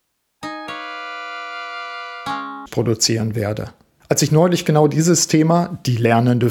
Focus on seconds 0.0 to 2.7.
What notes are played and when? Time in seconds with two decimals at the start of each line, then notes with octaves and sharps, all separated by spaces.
0.43 D#4 G#5
0.68 B4 C#5 F5 D6
2.26 G#3 C#4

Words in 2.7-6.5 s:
produzieren werde. Als ich neulich genau dieses Thema, die lernende